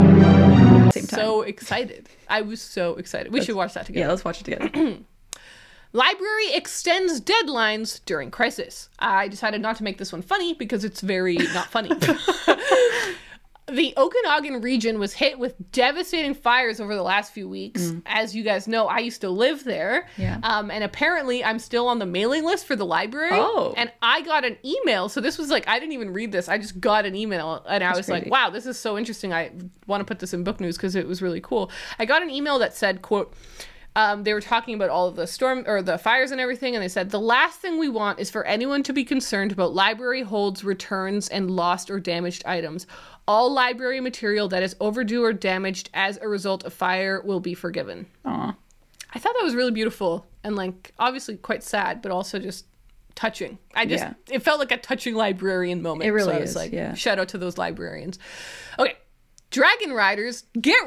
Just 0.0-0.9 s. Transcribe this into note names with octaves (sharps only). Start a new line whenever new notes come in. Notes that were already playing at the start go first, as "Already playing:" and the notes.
Already playing: F#2 C#3 E3 G3
G5
A#2 F#3 B3 A#5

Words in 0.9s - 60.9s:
same So excited. I was so excited. We should watch that together. Yeah, let's watch it together. Library extends deadlines during crisis. I decided not to make this one funny because it's very not funny. the Okanagan region was hit with devastating fires over the last few weeks. As you guys know, I used to live there. Mm. Yeah. Um, and apparently, I'm still on the mailing list for the library. Oh. And I got an email. So this was like, I didn't even read this. I just got an email and I was like, wow, this is so interesting. I want to put this in book news because it was really cool. I got an email that said, quote, um, they were talking about all of the storm or the fires and everything, and they said the last thing we want is for anyone to be concerned about library holds, returns, and lost or damaged items. All library material that is overdue or damaged as a result of fire will be forgiven. Aw. I thought that was really beautiful and like obviously quite sad, but also just touching. I just Yeah. it felt like a touching librarian moment. It really so I was is, like, yeah. shout out to those librarians. Okay, Dragon Riders, get